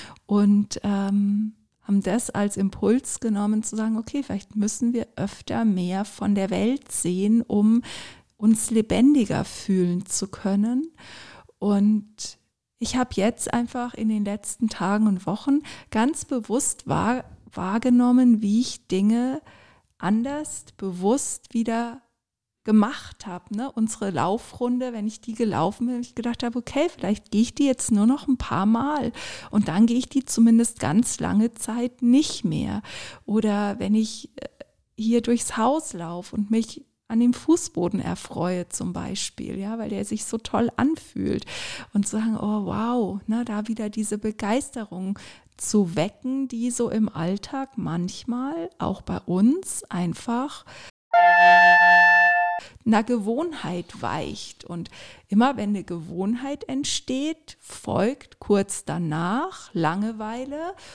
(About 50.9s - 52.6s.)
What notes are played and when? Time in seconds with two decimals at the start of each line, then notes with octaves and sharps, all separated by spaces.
51.14 F5 A5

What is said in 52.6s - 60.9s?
einer Gewohnheit weicht. Und immer wenn eine Gewohnheit entsteht, folgt kurz danach Langeweile.